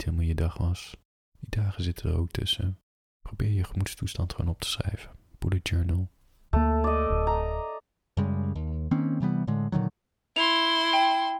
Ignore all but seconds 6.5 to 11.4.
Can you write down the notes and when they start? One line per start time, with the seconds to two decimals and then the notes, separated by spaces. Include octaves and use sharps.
6.53 D2 A3 A#3
6.84 D5 D#5
7.10 D1
7.27 A#5
8.17 F#2 C#3 G3 G#3
8.56 D#2
8.91 D#3 A#3 C4 C#4
9.20 C3 E3 G3 B3
9.47 A2 D3 G#3
9.72 A#2 D3 D#3 F#3
10.36 E4 C6 F7
10.93 G5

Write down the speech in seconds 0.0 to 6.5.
helemaal je dag was, die dagen zitten er ook tussen. Probeer je gemoedstoestand gewoon op te schrijven. Bullet journal.